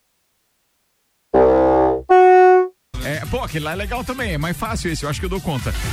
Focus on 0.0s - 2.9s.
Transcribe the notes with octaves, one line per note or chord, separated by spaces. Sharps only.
C2
F#4